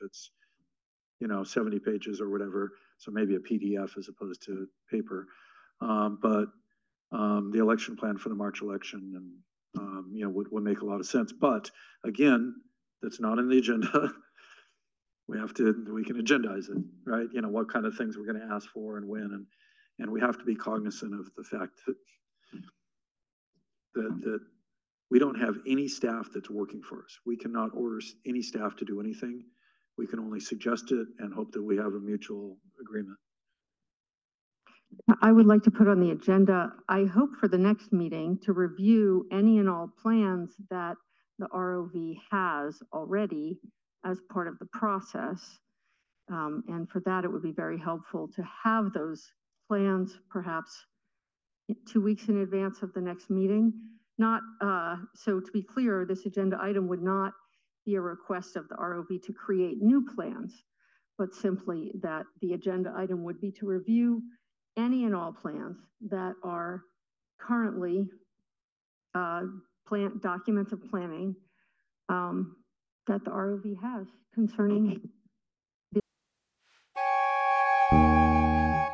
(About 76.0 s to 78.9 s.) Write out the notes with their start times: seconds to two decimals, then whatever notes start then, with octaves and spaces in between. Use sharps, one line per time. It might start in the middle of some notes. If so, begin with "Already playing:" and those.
76.96 C#5 G5 G#5 C#6
77.92 D#2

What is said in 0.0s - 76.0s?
it's, you know, seventy pages or whatever, so maybe a PDF as opposed to paper. Um, but, um, the election plan for the March election and, um, you know, would, would make a lot of sense. But again, that's not in the agenda. we have to, we can agendize it, right? You know, what kind of things we're gonna ask for and when, and, and we have to be cognizant of the fact that that, that we don't have any staff that's working for us. We cannot order any staff to do anything. We can only suggest it and hope that we have a mutual agreement. I would like to put on the agenda, I hope for the next meeting to review any and all plans that the ROV has already as part of the process. Um, and for that, it would be very helpful to have those plans perhaps two weeks in advance of the next meeting. Not, uh, so to be clear, this agenda item would not be a request of the ROV to create new plans, but simply that the agenda item would be to review any and all plans that are currently uh, documents of planning um, that the ROV has concerning the